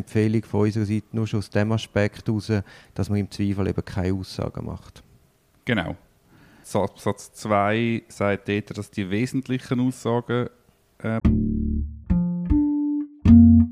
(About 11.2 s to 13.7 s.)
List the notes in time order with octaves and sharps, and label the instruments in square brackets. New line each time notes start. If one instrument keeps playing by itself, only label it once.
[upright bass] D1
F3
D4
F2 A#3